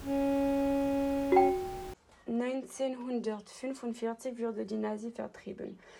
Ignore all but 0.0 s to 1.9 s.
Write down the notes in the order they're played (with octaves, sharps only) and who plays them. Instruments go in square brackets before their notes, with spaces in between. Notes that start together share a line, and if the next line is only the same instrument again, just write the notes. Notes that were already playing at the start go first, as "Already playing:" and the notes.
[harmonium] C#4
[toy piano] F#4 G5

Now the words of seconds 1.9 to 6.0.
1945 wurde die Nazi vertrieben.